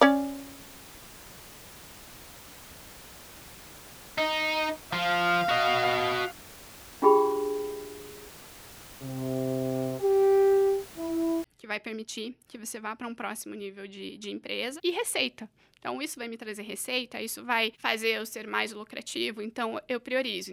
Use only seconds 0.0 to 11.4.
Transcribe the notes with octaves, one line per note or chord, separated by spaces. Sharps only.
C#4 D5
D#4
F3 F4 F5
F#4 D#5
D4 F4 G4 G#4 G5 B5
C3
G4
E4